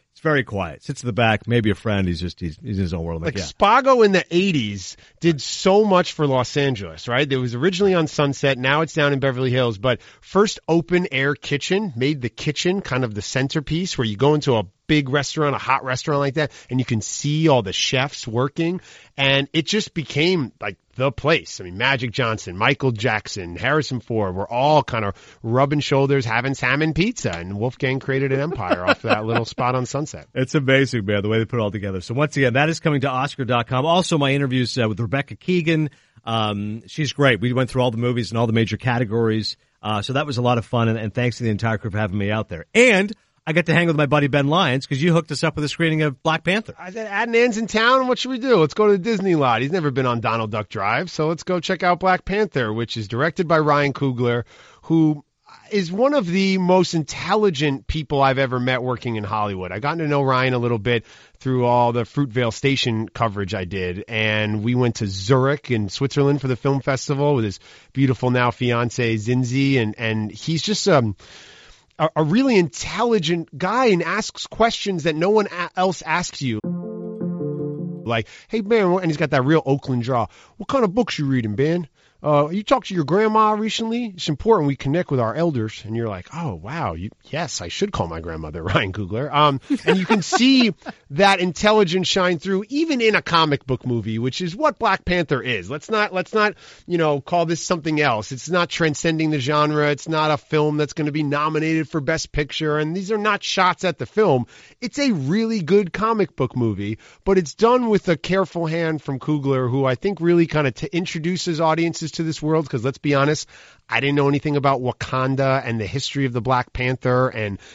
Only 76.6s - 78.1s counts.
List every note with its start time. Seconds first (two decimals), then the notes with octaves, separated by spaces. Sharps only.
76.64 F3
76.83 A3
77.02 A3
77.21 F3
77.39 D3
77.59 D3
77.78 F3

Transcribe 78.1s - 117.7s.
Like, hey, Ben, and he's got that real Oakland draw. What kind of books you reading, Ben? Uh, you talked to your grandma recently? It's important we connect with our elders. And you're like, oh, wow. You, yes, I should call my grandmother, Ryan Coogler. Um, and you can see that intelligence shine through even in a comic book movie, which is what Black Panther is. Let's not, let's not, you know, call this something else. It's not transcending the genre. It's not a film that's going to be nominated for Best Picture. And these are not shots at the film. It's a really good comic book movie, but it's done with a careful hand from Coogler, who I think really kind of t- introduces audiences to this world because let's be honest, I didn't know anything about Wakanda and the history of the Black Panther and